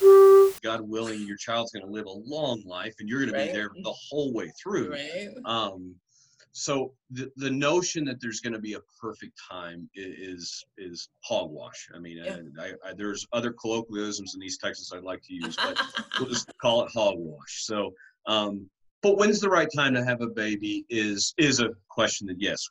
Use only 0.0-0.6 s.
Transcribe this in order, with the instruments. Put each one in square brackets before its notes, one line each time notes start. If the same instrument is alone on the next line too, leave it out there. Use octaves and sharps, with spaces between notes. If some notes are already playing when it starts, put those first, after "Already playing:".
[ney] G4